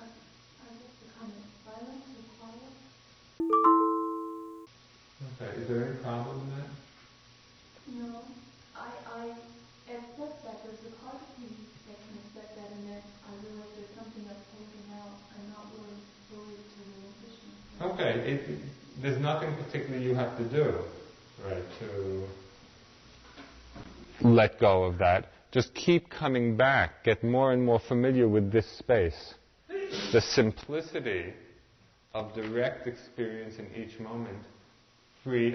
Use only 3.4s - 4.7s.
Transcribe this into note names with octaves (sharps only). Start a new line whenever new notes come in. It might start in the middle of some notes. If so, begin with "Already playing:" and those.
Already playing: E4
A4 D6
E4 C6 E6
A4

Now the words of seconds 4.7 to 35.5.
Okay, is there any problem in that? No, I, I accept that there's a part of me that can accept that and then I realize there's something that's holding out. I'm not willing fully to relinquish myself. Okay, it, there's nothing particularly you have to do, right, to let go of that. Just keep coming back, get more and more familiar with this space. The simplicity of direct experience in each moment, free